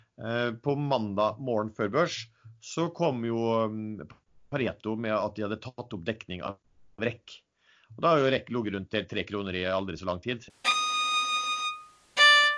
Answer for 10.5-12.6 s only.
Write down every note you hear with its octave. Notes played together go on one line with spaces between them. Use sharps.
D#6
D5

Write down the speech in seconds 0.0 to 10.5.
eh, på mandag morgen før børs så kom jo mm, Pareto med at de hadde tatt opp dekning av REC. Og Da har jo rekk ligget rundt tre kroner i aldri så lang tid.